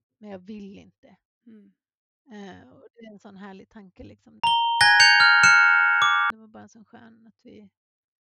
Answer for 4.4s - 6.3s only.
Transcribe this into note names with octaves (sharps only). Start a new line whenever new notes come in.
A#5 G7
G#5 F#6 G#6 A#6 G7
G6 C#7 F7
F6
F6 F#6 C#7 E7
D6